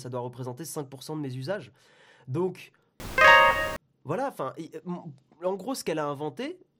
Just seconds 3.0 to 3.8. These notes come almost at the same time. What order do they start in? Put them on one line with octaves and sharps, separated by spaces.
C5 D#5 C#5 A#5